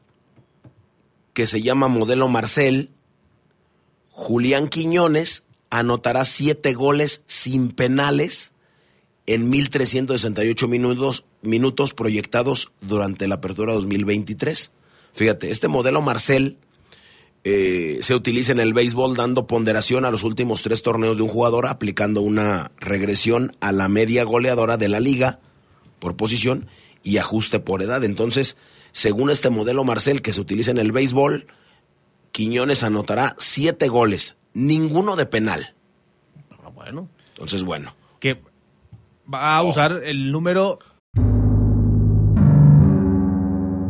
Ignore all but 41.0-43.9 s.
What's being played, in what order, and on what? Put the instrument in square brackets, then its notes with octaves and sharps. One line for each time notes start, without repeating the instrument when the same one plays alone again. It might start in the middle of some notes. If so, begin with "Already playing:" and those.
[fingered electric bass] G#1 F#2 B3
D3 G3 A3
F#2 G3 B3 C#4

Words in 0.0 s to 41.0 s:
que se llama modelo Marcel Julián Quiñones anotará siete goles sin penales en 1.368 minutos, minutos proyectados durante la apertura 2023. Fíjate, este modelo Marcel eh, se utiliza en el béisbol dando ponderación a los últimos tres torneos de un jugador, aplicando una regresión a la media goleadora de la liga por posición y ajuste por edad. Entonces, según este modelo Marcel que se utiliza en el béisbol, Quiñones anotará siete goles, ninguno de penal. Ah, bueno. Entonces, bueno. Que va a usar el número